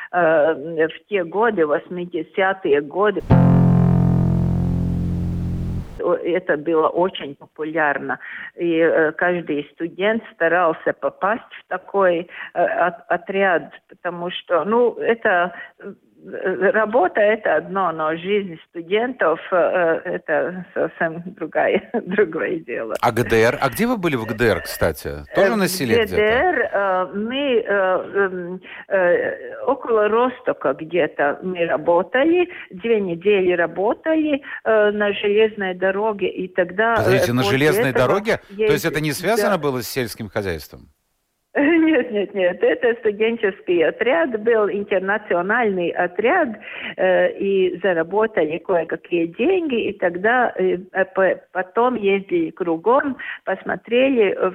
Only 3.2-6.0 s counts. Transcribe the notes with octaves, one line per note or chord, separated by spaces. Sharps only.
F1 C3 F3